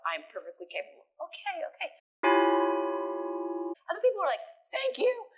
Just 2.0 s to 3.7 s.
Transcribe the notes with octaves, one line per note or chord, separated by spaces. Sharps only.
E4 F4 G4 C#5 G#5 B5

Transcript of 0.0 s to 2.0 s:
I'm perfectly capable. Okay, okay.